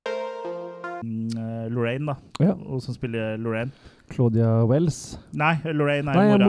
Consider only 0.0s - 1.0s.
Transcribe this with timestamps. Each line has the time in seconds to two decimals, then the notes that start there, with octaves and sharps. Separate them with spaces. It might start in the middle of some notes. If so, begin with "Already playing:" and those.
0.06 A3 A#4 C5
0.45 F3
0.84 F4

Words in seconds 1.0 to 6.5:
eh, Lorraine, da. Og som spiller Lorraine. Claudia Wells. Nei, Lorraine er Nei, mora.